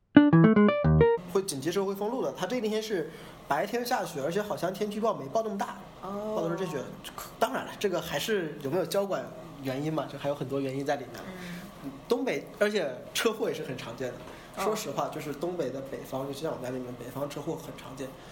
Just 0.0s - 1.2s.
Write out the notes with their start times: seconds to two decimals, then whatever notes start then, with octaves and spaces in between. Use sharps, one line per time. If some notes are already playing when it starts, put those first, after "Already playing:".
0.17 D4
0.33 E3
0.44 A3
0.56 G#3
0.68 D5
0.84 D#2
1.01 A#4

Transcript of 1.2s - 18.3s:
会紧急时候会封路的。它这那天是白天下雪，而且好像天气预报没报那么大，哦报的是这雪。当然了，这个还是有没有交管原因嘛，就还有很多原因在里面。嗯，东北，而且车祸也是很常见的。哦说实话，就是东北的北方，就像我家那边，北方车祸很常见。